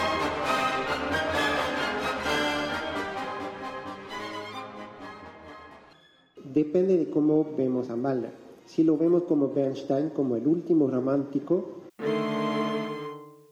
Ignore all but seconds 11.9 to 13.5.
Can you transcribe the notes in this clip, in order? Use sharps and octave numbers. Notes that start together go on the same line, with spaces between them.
D3 D#3 A3 C6